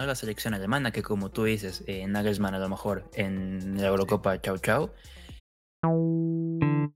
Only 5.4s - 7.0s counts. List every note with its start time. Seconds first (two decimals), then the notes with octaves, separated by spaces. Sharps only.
5.83 E3
6.62 D3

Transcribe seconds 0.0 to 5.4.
de la selección alemana, que como tú dices, eh, Nagelsmann a lo mejor en la Eurocopa, chau chau.